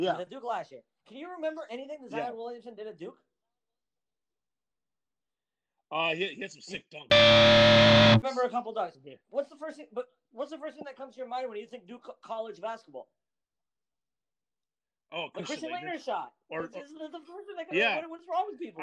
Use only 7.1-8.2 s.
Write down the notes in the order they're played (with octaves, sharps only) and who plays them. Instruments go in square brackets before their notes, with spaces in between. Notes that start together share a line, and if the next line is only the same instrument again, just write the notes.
[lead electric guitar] A2 D5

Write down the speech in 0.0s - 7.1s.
Yeah. At Duke last year. Can you remember anything that Zion yeah. Williamson did at Duke? Uh, he, he had some sick dunks.